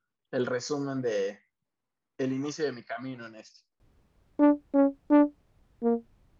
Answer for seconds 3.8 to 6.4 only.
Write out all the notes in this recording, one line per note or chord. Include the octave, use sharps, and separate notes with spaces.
D4
C#4
D4
A#3